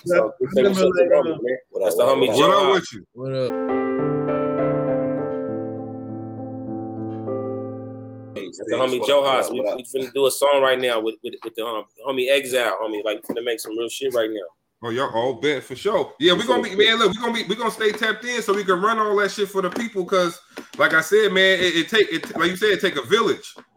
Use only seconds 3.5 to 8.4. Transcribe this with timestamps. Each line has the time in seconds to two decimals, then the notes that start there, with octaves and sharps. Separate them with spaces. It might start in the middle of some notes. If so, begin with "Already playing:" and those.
Already playing: C4 A4
3.69 C4 G4
3.98 D3 A4
4.28 C4 A4 D5
4.58 D3 C5 E5
4.88 C4 C5 E5
5.18 C4 A4 D5
5.47 A2
5.78 C4
6.08 A2
6.38 C4
6.67 A2
6.97 A2
7.27 C4 G4 C5